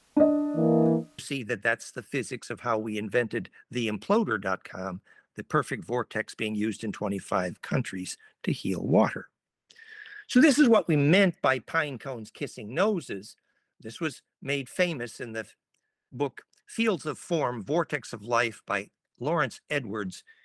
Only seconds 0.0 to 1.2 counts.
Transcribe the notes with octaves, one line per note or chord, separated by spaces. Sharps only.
D4 D#5
E3 A#3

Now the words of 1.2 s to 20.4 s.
see that that's the physics of how we invented the imploder.com, the perfect vortex being used in 25 countries to heal water. So this is what we meant by pine cones kissing noses. This was made famous in the book Fields of Form, Vortex of Life by Lawrence Edwards